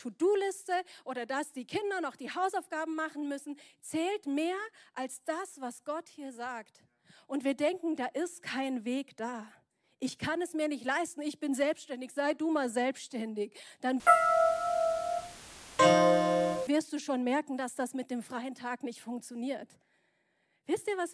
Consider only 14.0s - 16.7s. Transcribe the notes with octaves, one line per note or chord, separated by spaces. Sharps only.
E5 F5
F3 D#4 C5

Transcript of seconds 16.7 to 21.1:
wirst du schon merken, dass das mit dem freien Tag nicht funktioniert. Wisst ihr, was